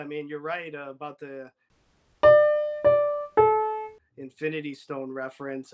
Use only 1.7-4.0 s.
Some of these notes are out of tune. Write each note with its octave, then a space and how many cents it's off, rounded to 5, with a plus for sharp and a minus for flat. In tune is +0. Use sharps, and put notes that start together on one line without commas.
D5 +30
D5 -5
A4 -30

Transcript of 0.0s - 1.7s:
I mean, you're right uh, about the